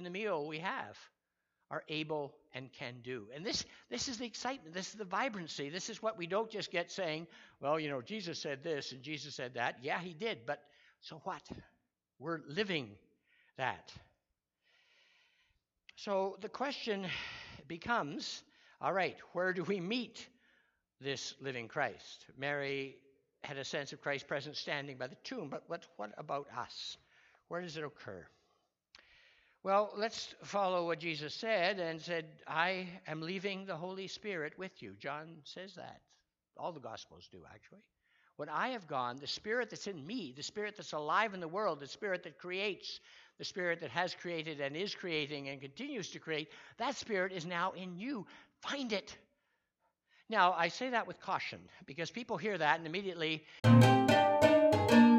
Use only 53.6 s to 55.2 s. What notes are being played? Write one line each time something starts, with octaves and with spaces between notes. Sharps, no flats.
D2 A#2 C4
C4 G4
D4 G4
D4 D#4
G2 G#4
A#3 D4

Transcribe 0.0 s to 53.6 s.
in the meal we have, are able and can do. And this, this is the excitement. This is the vibrancy. This is what we don't just get saying, well, you know, Jesus said this and Jesus said that. Yeah, he did, but so what? We're living that. So the question becomes all right, where do we meet this living Christ? Mary had a sense of Christ's presence standing by the tomb, but what, what about us? Where does it occur? Well, let's follow what Jesus said and said, I am leaving the Holy Spirit with you. John says that. All the Gospels do, actually. When I have gone, the Spirit that's in me, the Spirit that's alive in the world, the Spirit that creates, the Spirit that has created and is creating and continues to create, that Spirit is now in you. Find it. Now, I say that with caution because people hear that and immediately